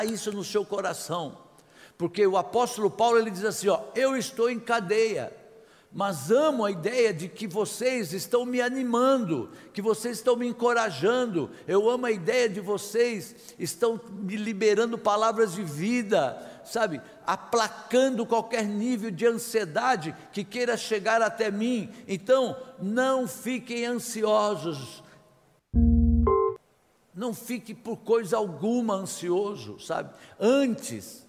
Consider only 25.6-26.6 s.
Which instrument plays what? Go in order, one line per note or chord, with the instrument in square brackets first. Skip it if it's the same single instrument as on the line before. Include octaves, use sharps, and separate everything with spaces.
[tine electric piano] A#1 D#2 A#3
G4 A4 C6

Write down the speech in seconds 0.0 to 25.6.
isso no seu coração. Porque o apóstolo Paulo ele diz assim, ó, eu estou em cadeia mas amo a ideia de que vocês estão me animando, que vocês estão me encorajando. Eu amo a ideia de vocês estão me liberando palavras de vida, sabe? Aplacando qualquer nível de ansiedade que queira chegar até mim. Então, não fiquem ansiosos.